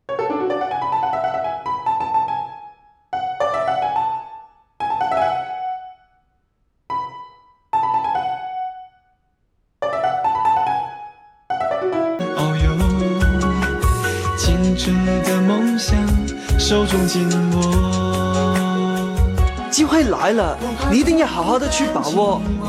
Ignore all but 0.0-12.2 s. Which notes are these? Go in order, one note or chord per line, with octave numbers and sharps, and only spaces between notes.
C#5
A4
D4
F#4
D5
F#5
G#5
B5
A5
F#5
E5
F#5
E5
G#5
B5
A5
A5
A5
G#5
F#5
D5
E5
F#5
G#5
A5
G#5
A5
F#5
E5
G#5
F#5
B5
A5
B5
A5
G#5
F#5
D5
E5
F#5
A5
B5
A5
F#5
G#5
F#5
E5
D5
F#4
E4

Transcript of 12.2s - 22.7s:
遨游，青春的梦想手中紧握。机会来了，你一定要好好的去把握。